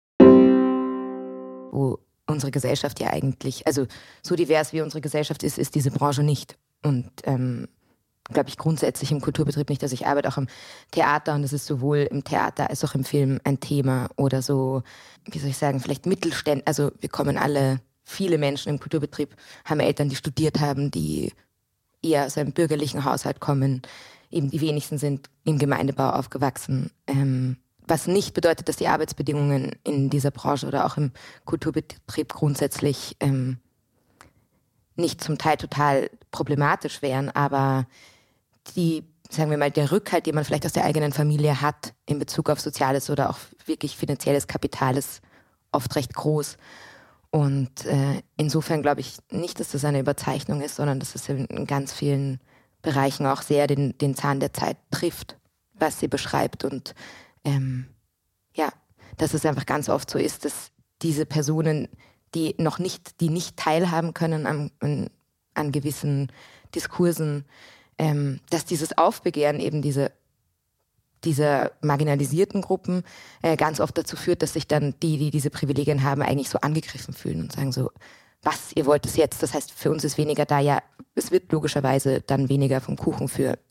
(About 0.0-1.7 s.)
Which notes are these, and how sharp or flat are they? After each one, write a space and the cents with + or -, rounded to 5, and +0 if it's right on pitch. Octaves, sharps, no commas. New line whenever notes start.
G3 -20 C4 -10 E4 -20